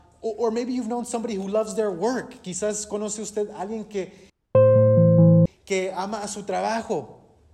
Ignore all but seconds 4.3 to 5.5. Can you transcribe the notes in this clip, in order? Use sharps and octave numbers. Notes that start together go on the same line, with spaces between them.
A2 C5
A2
E3
E3